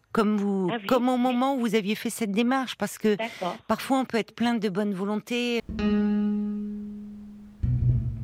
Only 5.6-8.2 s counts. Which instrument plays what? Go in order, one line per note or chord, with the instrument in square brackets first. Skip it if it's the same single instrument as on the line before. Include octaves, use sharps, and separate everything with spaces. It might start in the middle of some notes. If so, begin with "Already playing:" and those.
[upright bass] A3
G#3
B2
B2
A2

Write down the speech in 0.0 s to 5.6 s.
Comme vous, Ah oui, comme au moment où vous aviez fait cette démarche, parce que parfois on peut être plein de bonne volonté.